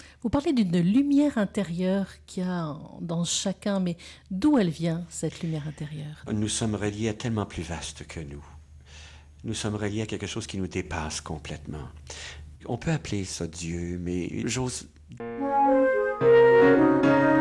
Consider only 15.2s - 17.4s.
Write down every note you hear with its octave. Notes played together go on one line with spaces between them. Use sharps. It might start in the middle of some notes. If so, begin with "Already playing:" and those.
Already playing: A#2 A#3
C#4
C5
G#4
C3 C4 A#4
F#4
C#3 C#4
D#4
C#3 C#4 D#4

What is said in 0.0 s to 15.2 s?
Vous parlez d'une lumière intérieure qu'il y a dans chacun, mais d'où elle vient, cette lumière intérieure? Nous sommes reliés à tellement plus vaste que nous. Nous sommes reliés à quelque chose qui nous dépasse complètement. On peut appeler ça Dieu, mais j'ose